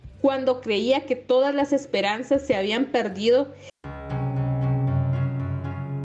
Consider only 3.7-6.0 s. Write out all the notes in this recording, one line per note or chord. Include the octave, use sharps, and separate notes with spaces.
C#2
C3 F#3 C#4
C#2
C3 F#3 C#4
F#2
C#3 F#3 C#4 F4
F#2
C#3 F#3 C#4 F4